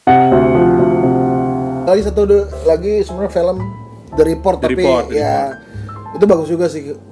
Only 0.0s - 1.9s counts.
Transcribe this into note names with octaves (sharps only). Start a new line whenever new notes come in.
C3 F#5
D2
F3
D2
C3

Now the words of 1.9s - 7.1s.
lagi satu lagi sebenarnya film The Report The tapi Report, ya itu bagus juga sih.